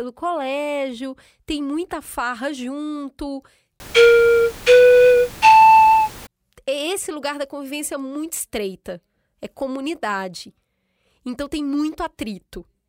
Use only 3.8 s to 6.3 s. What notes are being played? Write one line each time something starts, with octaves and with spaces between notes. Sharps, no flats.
A#4
B4
A5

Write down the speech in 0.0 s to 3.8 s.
do colégio, tem muita farra junto,